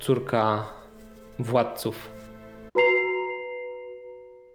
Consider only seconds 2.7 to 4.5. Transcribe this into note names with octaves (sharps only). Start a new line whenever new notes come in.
F#4 B4 A#5 C7 F7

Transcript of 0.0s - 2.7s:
córka władców.